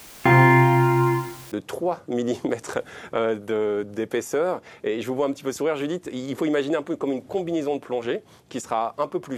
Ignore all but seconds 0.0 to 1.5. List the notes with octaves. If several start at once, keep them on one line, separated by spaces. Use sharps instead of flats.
C3 F4 G5 A#5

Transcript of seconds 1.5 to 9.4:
de 3 mm euh, d'épaisseur. Et je vous vois un petit peu sourire, Judith. Il faut imaginer un peu comme une combinaison de plongée qui sera un peu plus